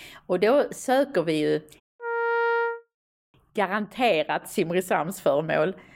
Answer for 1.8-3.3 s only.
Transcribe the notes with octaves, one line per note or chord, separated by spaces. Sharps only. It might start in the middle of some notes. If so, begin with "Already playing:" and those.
A#4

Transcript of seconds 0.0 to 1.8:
Och då söker vi ju